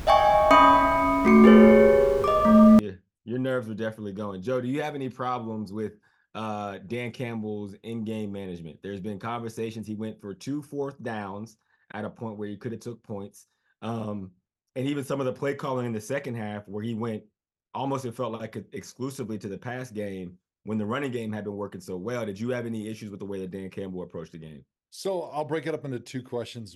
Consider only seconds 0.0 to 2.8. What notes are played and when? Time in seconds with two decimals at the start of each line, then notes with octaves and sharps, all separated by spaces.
0.07 D#5 E5 G5 G#5 C#6
0.51 C#4 E5 B5 D#6 C#7
1.25 A3 F#4 C#7
1.44 G4 G#4 B4 C#5
2.24 D#5 D6
2.45 A3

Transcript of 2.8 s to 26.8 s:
yeah. Your nerves were definitely going. Joe, do you have any problems with uh, Dan Campbell's in-game management? There's been conversations. He went for two fourth downs at a point where he could have took points, um, and even some of the play calling in the second half where he went almost it felt like exclusively to the pass game when the running game had been working so well. Did you have any issues with the way that Dan Campbell approached the game? So I'll break it up into two questions.